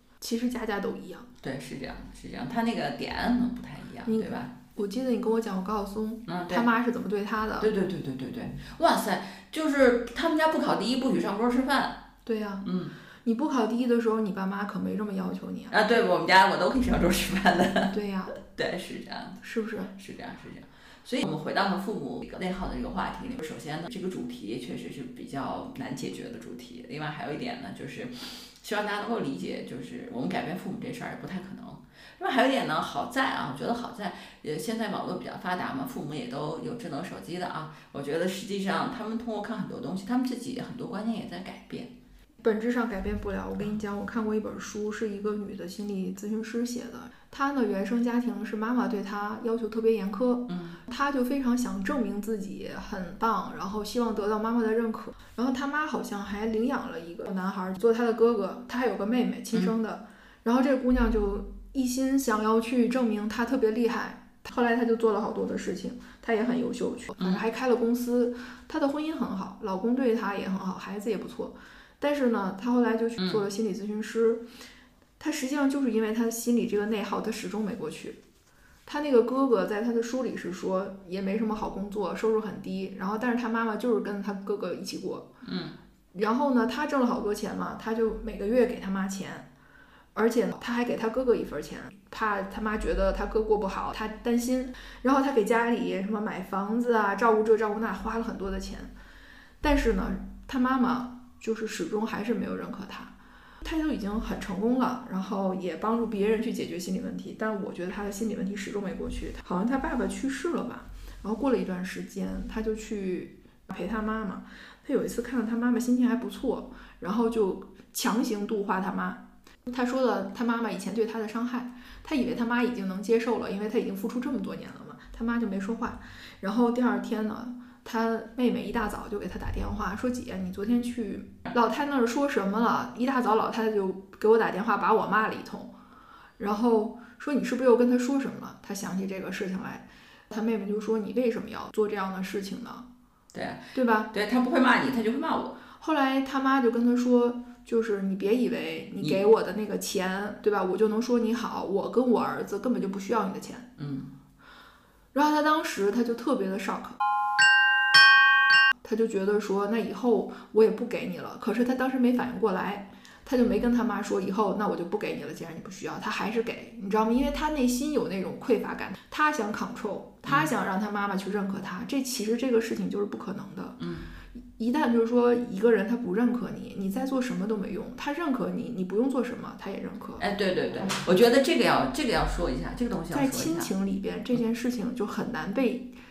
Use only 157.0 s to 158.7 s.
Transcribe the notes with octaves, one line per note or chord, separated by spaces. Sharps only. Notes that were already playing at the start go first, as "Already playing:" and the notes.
Already playing: G#5 C6 F6
G6 A#6 F7
C#6 G6 A#6 D#7 G7
G6 A#6 F7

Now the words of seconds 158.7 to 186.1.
他就觉得说那以后我也不给你了。可是他当时没反应过来，他就没跟他妈说以后那我就不给你了，既然你不需要，他还是给你知道吗？因为他内心有那种匮乏感，他想 control，他想让他妈妈去认可他。这其实这个事情就是不可能的。嗯，一旦就是说一个人他不认可你，你再做什么都没用。他认可你，你不用做什么，他也认可。哎，对对对，我觉得这个要这个要说一下，这个东西要说在亲情里边，这件事情就很难被。